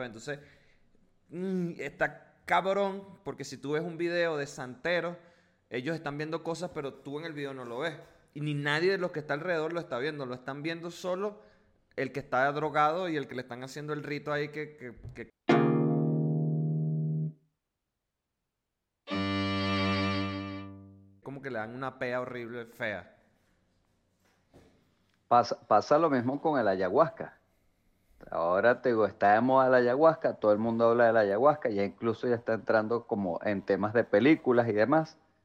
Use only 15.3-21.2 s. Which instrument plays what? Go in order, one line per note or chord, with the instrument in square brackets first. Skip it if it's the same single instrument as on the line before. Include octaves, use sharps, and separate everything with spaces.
[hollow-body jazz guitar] D#2 C#3 A#3 F4
[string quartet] G2 D4